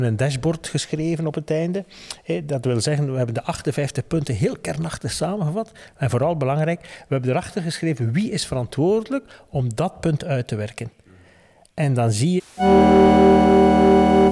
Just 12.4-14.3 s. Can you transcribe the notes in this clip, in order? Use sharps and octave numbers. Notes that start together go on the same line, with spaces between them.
D#2 G3 F#5